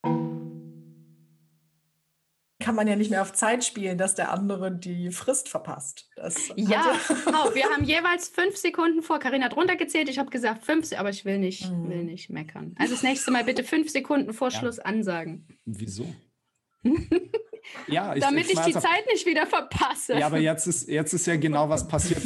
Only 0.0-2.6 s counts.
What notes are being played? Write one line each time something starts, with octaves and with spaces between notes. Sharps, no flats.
D#3 E3 A#3 E4 B4 G5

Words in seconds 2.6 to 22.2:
kann man ja nicht mehr auf Zeit spielen, dass der andere die Frist verpasst. Das ja, oh, wir haben jeweils fünf Sekunden vor. Karina hat runtergezählt. Ich habe gesagt fünf, aber ich will nicht, mhm. will nicht meckern. Also das nächste Mal bitte fünf Sekunden vor Schluss ja. ansagen. Wieso? ja, ich, Damit ich, ich die Zeit nicht wieder verpasse. Ja, aber jetzt ist, jetzt ist ja genau was passiert,